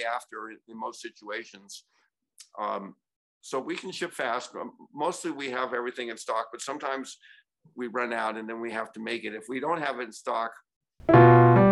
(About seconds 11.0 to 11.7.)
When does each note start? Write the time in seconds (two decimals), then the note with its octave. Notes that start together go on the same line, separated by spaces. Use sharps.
11.09 E4
11.14 B2 F4
11.56 G3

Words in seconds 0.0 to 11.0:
after in, in most situations. Um, so we can ship fast. Mostly we have everything in stock, but sometimes we run out and then we have to make it. If we don't have it in stock,